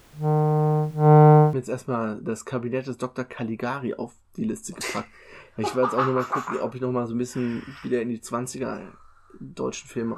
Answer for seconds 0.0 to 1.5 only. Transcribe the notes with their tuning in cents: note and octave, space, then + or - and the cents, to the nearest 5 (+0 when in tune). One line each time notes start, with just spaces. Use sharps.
D#3 -35
D#3 -45